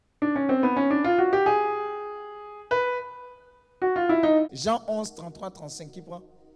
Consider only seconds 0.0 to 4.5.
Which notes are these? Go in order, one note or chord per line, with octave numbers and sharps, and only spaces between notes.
D4
C#4
C4
B3
C#4
D4
F4
F#4
G4
G#4
B4
F#4
F4
E4
D#4